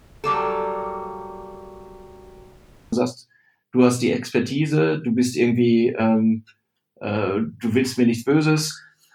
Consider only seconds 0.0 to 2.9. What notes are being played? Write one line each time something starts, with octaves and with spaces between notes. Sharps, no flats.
F#3 G3 A#3 A4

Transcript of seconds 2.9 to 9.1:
sagst, du hast die Expertise, du bist irgendwie, ähm, äh, du willst mir nichts Böses,